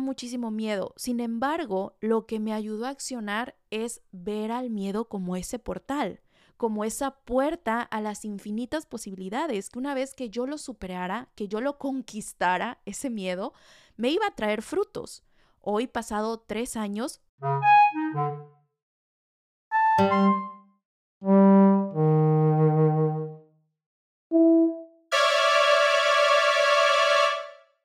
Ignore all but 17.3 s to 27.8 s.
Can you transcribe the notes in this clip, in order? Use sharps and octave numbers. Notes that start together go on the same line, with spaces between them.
C#3
G#5
D#4
D3
A5
G3
C6
G3
D#3
E4
C#5 D5 E5 D6 F6 G#6